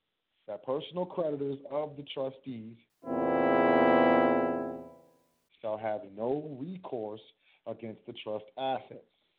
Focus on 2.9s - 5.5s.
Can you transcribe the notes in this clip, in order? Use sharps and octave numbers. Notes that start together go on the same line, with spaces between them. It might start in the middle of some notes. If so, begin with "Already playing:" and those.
E2 A#2 C#3 B3 C4 E4